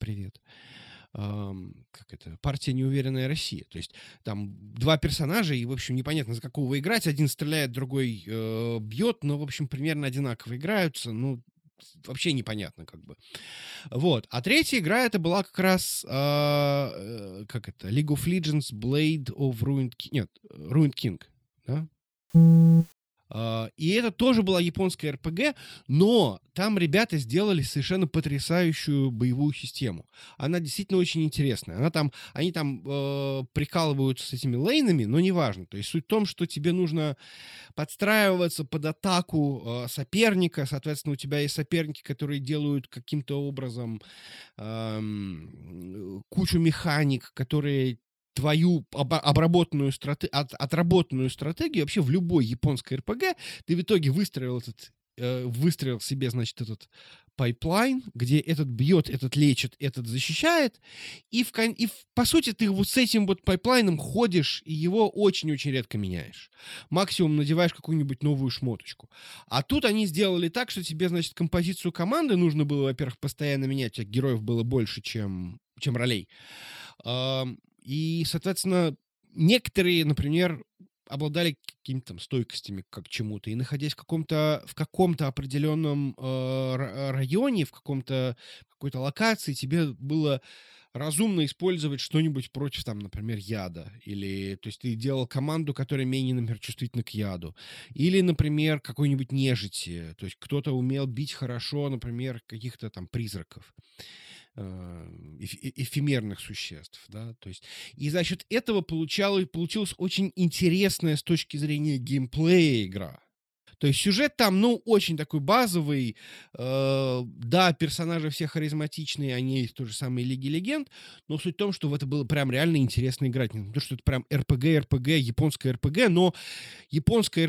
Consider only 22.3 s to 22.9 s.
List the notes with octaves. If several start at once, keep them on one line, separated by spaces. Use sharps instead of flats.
E3